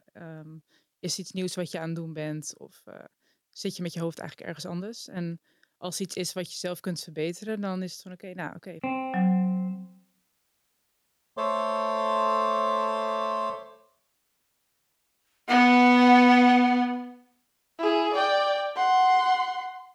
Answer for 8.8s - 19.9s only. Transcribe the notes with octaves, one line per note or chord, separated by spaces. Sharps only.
C4
F#3
A3 A4 C5 C#5 C6 D6
B3 F#5
E4 G#4
D5 G5
F#5 C6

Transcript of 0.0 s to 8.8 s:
Ehm, is iets nieuws wat je aan het doen bent? Of eh, zit je met je hoofd eigenlijk ergens anders? En als iets is wat je zelf kunt verbeteren, dan is het van, oké, nou oké,